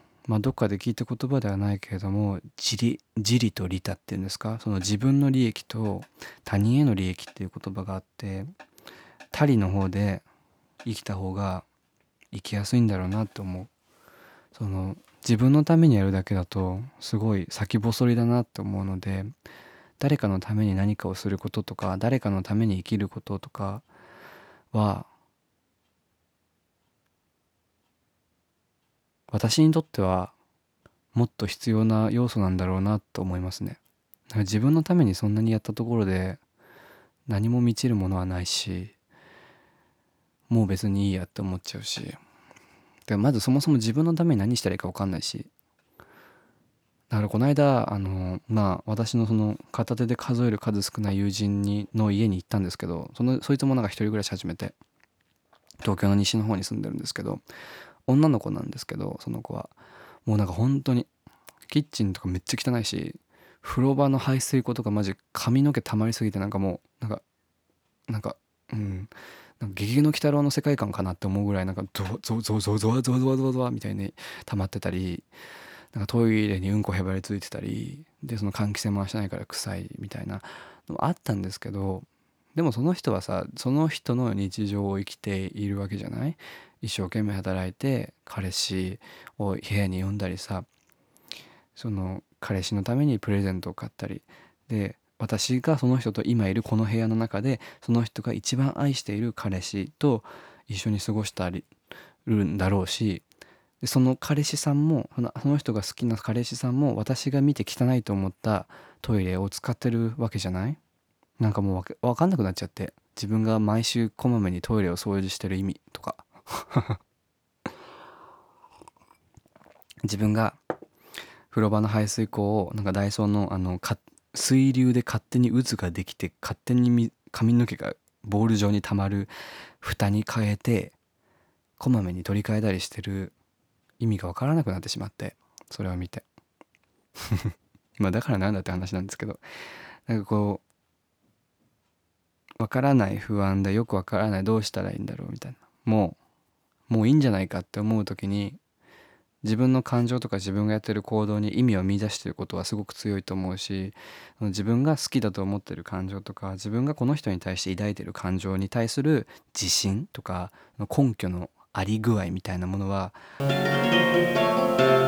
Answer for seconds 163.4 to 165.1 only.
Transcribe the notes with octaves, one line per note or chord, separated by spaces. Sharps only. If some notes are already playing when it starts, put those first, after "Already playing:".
Already playing: C#3 D#4 C#6
F#3 F5 A5
A#4
A#3 C5
C#5
F3 C5 D#5
F3
A3 C#5 F5
C4
C3 F5 A5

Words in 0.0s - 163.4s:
まあ、どっかで聞いた言葉ではないけれども自利自利と利他っていうんですか？その自分の利益と他人への利益っていう言葉があって他利の方で生きた方が生きやすいんだろうなって思う。その自分のためにやるだけだとすごい先細りだなって思うので誰かのために何かをすることとか誰かのために生きることとかは私にとってはもっと必要な要素なんだろうなと思いますね。自分のためにそんなにやったところで何も満ちるものはないしもう別にいいやって思っちゃうしでまずそもそも自分のために何したらいいか分かんないしだからこの間あのまあ私のその片手で数える数少ない友人にの家に行ったんですけどそのそいつもなんか一人暮らし始めて東京の西の方に住んでるんですけど女の子なんですけどその子は。もうなんか本当にキッチンとかめっちゃ汚いし風呂場の排水溝とかマジ髪の毛たまりすぎてなんかもうなんかなんかうん。なんか「ゲゲの鬼太郎」の世界観かなって思うぐらいなんかゾゾゾゾゾワゾワゾワゾワゾワみたいに溜まってたりなんかトイレにうんこへばりついてたりでその換気扇回してないから臭いみたいなのもあったんですけどでもその人はさその人の日常を生きているわけじゃない？一生懸命働いて彼氏を部屋に呼んだりさその彼氏のためにプレゼントを買ったり。で私がその人と今いるこの部屋の中でその人が一番愛している彼氏と一緒に過ごしたりるんだろうしでその彼氏さんもその人が好きな彼氏さんも私が見て汚いと思ったトイレを使ってるわけじゃない？なんかもうわかんなくなっちゃって自分が毎週こまめにトイレを掃除してる意味とか。自分が風呂場の排水口をなんかダイソーのあの水流で勝手に渦ができて勝手に髪の毛がボール状に溜まる蓋に変えてこまめに取り替えたりしてる意味がわからなくなってしまってそれを見て。まあだからなんだって話なんですけどなんかこうわからない不安でよくわからないどうしたらいいんだろうみたいな。もうもういいんじゃないかって思う時に自分の感情とか自分がやってる行動に意味を見出してることはすごく強いと思うし自分が好きだと思ってる感情とか自分がこの人に対して抱いてる感情に対する自信とか根拠のあり具合みたいなものは